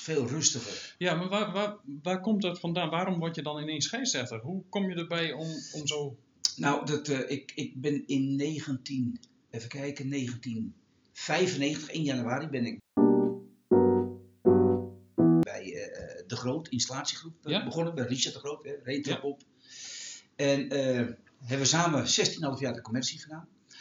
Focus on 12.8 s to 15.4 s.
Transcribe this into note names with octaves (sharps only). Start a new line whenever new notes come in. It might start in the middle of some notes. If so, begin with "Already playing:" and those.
B2 G3 A#3 D4 G4
G2 F#3 B3 D4 A#4
G2 F#3 B3
E3 B3 E4